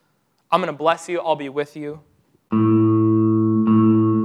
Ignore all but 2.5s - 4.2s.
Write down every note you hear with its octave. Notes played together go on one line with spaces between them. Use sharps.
A2
A2